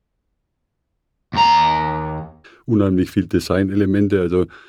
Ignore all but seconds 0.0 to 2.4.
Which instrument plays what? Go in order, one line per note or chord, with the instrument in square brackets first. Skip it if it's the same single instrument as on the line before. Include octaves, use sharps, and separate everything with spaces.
[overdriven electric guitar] D#2 A#5